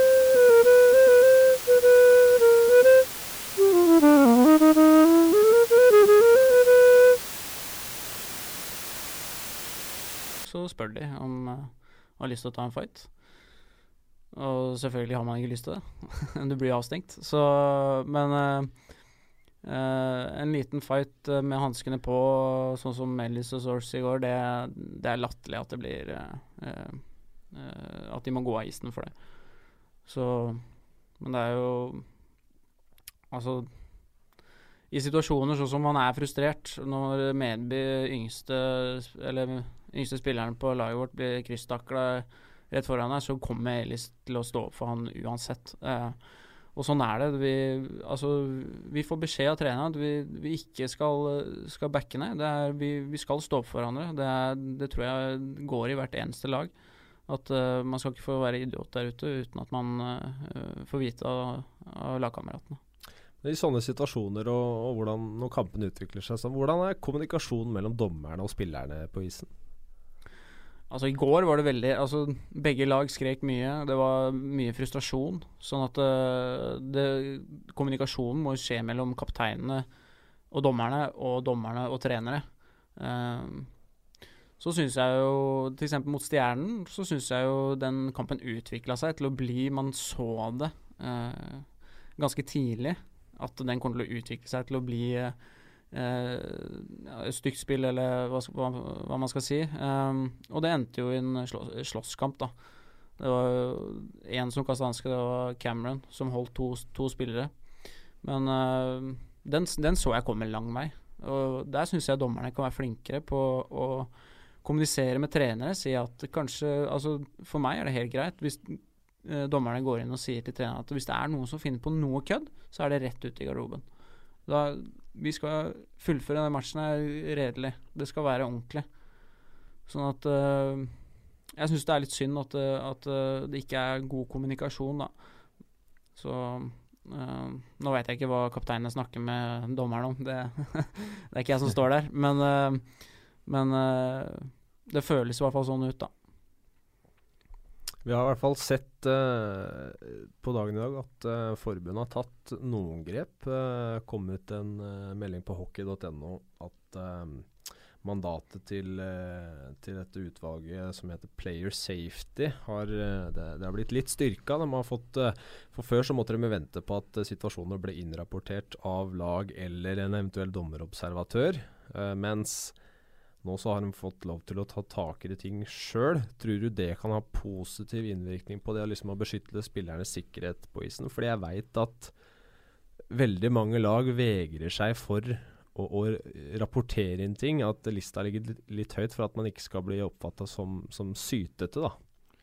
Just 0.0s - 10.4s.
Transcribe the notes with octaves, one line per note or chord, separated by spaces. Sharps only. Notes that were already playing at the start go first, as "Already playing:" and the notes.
Already playing: C5
B4
A#4
B4
C5
B4
C5
B4
B4
A#4
B4
C5
G4
F4
E4
D4
C#4
A#3
B3
D#4
D#4
D#4
E4
G#4
A4
A#4
A#4
B4
G#4
G4
G#4
A#4
C5
B4
B4